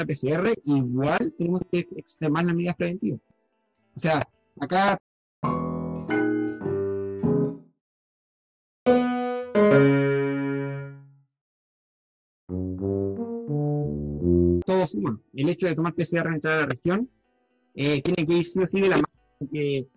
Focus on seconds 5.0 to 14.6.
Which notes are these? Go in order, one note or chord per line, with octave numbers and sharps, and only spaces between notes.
E1 B3 C6 C#6
A#2 D#4 G#4 G5 F#6 C7
G2 G3
E1 E2 C#3 G#3
B3
G#3
C#3
F#2
G2
A#3
D3
D2
F2